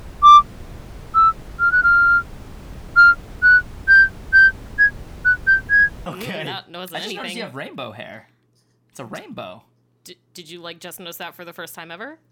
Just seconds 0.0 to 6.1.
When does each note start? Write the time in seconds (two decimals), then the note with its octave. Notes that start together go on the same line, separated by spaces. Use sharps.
0.23 D6
1.15 E6
1.60 F6
1.72 F#6
1.83 F6
2.96 F6
3.43 F#6
3.88 G6
4.33 G6
4.79 G#6
5.25 F#6
5.47 G6
5.70 G#6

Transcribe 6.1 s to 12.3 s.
Okay. Not knows I just noticed you have rainbow hair. It's a rainbow. D- did you like just notice that for the first time ever?